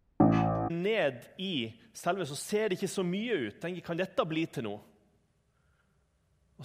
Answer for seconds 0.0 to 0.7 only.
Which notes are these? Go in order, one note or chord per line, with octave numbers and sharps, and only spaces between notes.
A1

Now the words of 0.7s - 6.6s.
ned i selve, så ser det ikke så mye ut. Tenker, kan dette bli til noe? Og